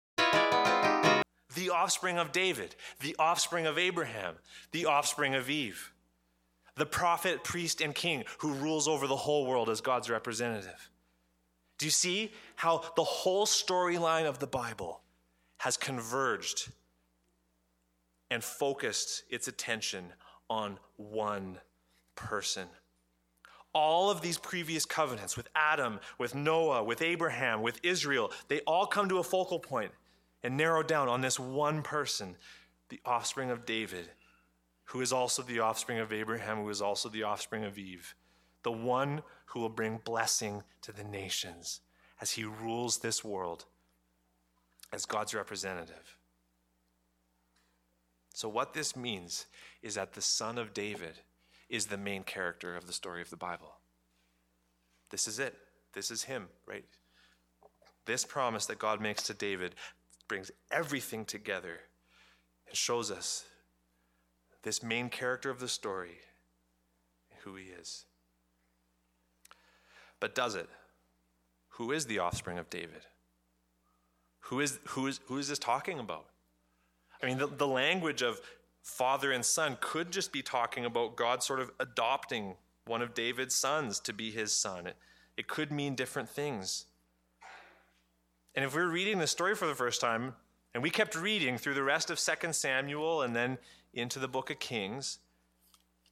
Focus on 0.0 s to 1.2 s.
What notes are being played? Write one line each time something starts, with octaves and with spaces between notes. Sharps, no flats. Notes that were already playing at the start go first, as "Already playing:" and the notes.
E4 F4 B4 C#5 D#5
G#3 E4 D5
B3
B3 C4 F4
D#4 G4
C#3 G#3 B3 F4 F#4 A#5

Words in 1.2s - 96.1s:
The offspring of David, the offspring of Abraham, the offspring of Eve. The prophet, priest, and king who rules over the whole world as God's representative. Do you see how the whole storyline of the Bible has converged and focused its attention on one person? All of these previous covenants with Adam, with Noah, with Abraham, with Israel, they all come to a focal point and narrow down on this one person, the offspring of David, who is also the offspring of Abraham, who is also the offspring of Eve the one who will bring blessing to the nations as he rules this world as God's representative. So, what this means is that the son of David is the main character of the story of the Bible. This is it. This is him, right? This promise that God makes to David brings everything together and shows us this main character of the story, who he is. But does it? Who is the offspring of David? Who is, who is, who is this talking about? I mean, the, the language of father and son could just be talking about God sort of adopting one of David's sons to be his son. It, it could mean different things. And if we we're reading the story for the first time, and we kept reading through the rest of 2 Samuel and then into the book of Kings,